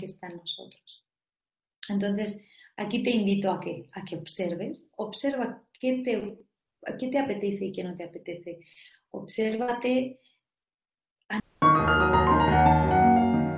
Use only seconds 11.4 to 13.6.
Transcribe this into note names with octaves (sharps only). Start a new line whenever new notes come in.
D#3 C#6
D#2 D#6
F6
F#3 D#6
D#2 A#5
D#3 C6
A#5
D#2 F#5
D#3 A5
F#2
F#5
A#3
F#2 F5
D#3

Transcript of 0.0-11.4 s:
que está en nosotros. Entonces, aquí te invito a que, a que observes, observa qué te, qué te apetece y qué no te apetece obsérvate a